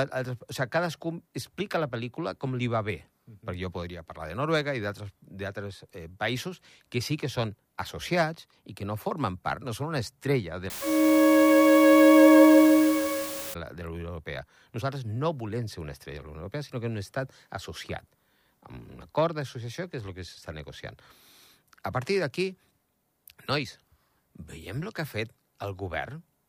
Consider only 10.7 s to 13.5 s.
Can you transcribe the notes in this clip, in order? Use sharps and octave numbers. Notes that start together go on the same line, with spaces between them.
D#4 C#5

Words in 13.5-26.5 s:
la, de la Unió Europea. Nosaltres no volem ser una estrella de la Unió Europea, sinó que hem estat associat un acord d'associació, que és el que s'està negociant. A partir d'aquí, nois, veiem el que ha fet el govern,